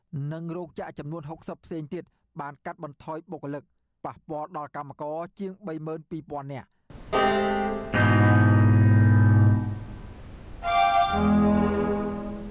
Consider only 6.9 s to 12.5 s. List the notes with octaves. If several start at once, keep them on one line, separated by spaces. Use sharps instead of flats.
G#3 A3 C4 G4
G#2 B2 E3 D#4
F5 G5 D6
E2 G#3